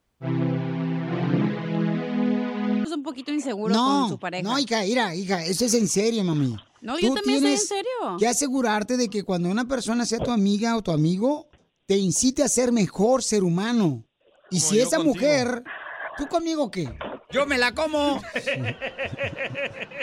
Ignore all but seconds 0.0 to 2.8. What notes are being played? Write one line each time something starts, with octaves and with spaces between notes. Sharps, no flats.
C3 E3
C3 E3
D3 F3
E3 G#3
G#3 B3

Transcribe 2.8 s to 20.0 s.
es un poquito inseguro No, con su pareja. no, hija, mira, hija, eso es en serio, mami. No, yo también estoy en tienes serio. Que asegurarte de que cuando una persona sea tu amiga o tu amigo, te incite a ser mejor ser humano. Y si esa contigo. mujer, ¿tú conmigo qué? Yo me la como.